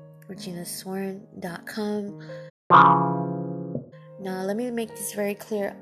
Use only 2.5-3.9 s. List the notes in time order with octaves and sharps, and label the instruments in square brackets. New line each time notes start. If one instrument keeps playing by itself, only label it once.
[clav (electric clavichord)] C#3 E3 F3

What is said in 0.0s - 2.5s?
reginasworn.com